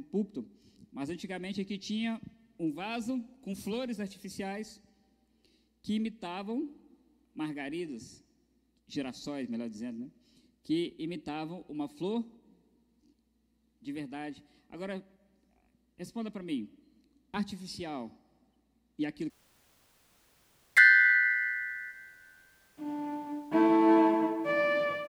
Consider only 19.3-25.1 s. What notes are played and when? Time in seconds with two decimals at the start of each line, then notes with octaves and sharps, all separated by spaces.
20.77 F#6 G6 A6 B6 C7
22.80 D4
23.52 A3 E4
24.46 D5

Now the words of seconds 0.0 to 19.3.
púlpito, mas antigamente aqui tinha um vaso com flores artificiais que imitavam margaridas, girassóis, melhor dizendo, né? que imitavam uma flor de verdade. Agora, responda para mim: artificial e aquilo